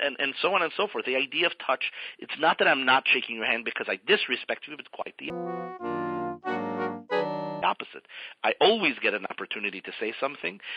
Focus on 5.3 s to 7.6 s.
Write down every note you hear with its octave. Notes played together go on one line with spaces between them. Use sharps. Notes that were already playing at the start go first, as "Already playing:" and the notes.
Already playing: F3 B3 F4
F#4
F#2 D#3 A#3 D4 F4
G#2 F#3 A#3 D4 F#4
F#4 A#4
D#3 F#3 D4 G#4 B4